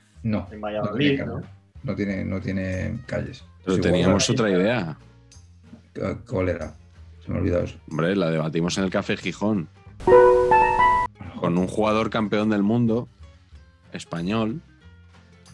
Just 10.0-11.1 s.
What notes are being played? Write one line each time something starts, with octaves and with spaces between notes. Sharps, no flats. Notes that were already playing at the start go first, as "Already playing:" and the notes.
F#4 B4 A#5
A5
A#5
B5